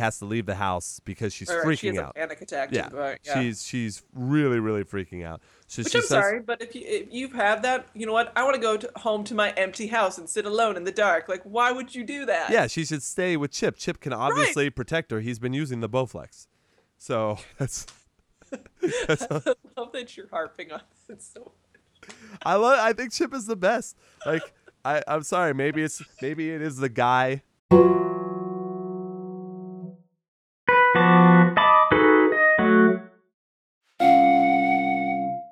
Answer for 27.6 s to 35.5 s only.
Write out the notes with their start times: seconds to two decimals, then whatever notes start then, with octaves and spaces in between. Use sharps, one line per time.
27.71 E3 F#3 F4 F#4
30.69 B4
30.95 F3 B3 F#4 A5 D6
31.57 D#5 A5 B5 D6
31.91 D#4 F#4 G#4 A4 B4
32.32 D#5
32.59 F#3 A3 F#4
34.00 C2 C#4 F4 F5 F#5